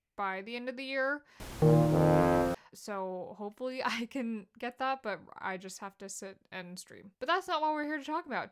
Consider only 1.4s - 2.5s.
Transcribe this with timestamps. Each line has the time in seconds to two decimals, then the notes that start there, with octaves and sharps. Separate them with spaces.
1.62 A#2 D#3
1.92 F2